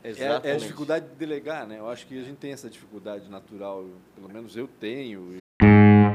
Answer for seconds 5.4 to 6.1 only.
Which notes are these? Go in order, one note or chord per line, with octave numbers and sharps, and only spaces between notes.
G#2